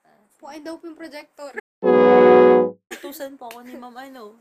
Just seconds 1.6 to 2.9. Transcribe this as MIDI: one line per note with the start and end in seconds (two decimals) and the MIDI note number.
1.84 2.65 44
1.84 2.65 54
1.84 2.65 59
1.84 2.65 66
1.84 2.65 68
1.84 2.65 71